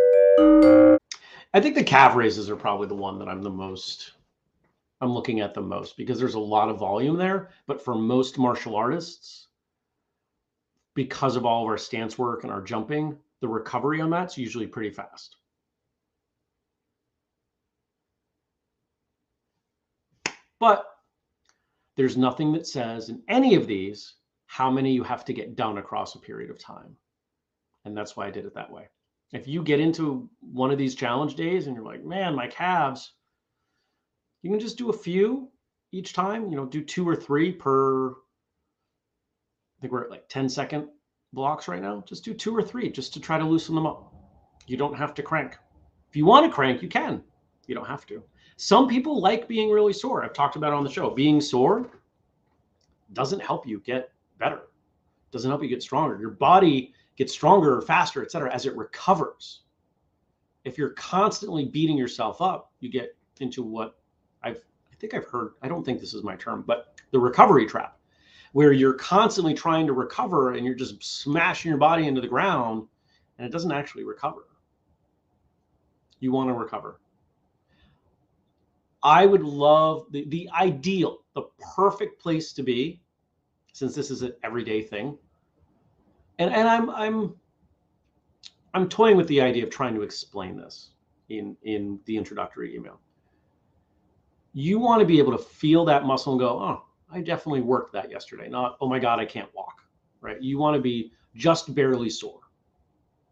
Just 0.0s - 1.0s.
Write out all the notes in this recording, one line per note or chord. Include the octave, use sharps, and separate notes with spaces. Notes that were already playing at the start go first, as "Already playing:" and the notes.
Already playing: B4 D5
D5
D#4
C5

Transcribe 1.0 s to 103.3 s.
I think the calf raises are probably the one that I'm the most I'm looking at the most because there's a lot of volume there. But for most martial artists, because of all of our stance work and our jumping, the recovery on that's usually pretty fast. But there's nothing that says in any of these how many you have to get done across a period of time. And that's why I did it that way. If you get into one of these challenge days and you're like, man, my calves, you can just do a few each time, you know, do two or three per, I think we're at like 10 second blocks right now. Just do two or three just to try to loosen them up. You don't have to crank. If you want to crank, you can. You don't have to. Some people like being really sore. I've talked about it on the show. Being sore doesn't help you get better. Doesn't help you get stronger. Your body gets stronger, faster, et cetera, as it recovers. If you're constantly beating yourself up, you get into what I've I think I've heard, I don't think this is my term, but the recovery trap, where you're constantly trying to recover and you're just smashing your body into the ground and it doesn't actually recover. You want to recover. I would love the, the ideal, the perfect place to be, since this is an everyday thing. And and I'm I'm I'm toying with the idea of trying to explain this in in the introductory email. You want to be able to feel that muscle and go, oh, I definitely worked that yesterday. Not, oh my God, I can't walk. Right. You want to be just barely sore.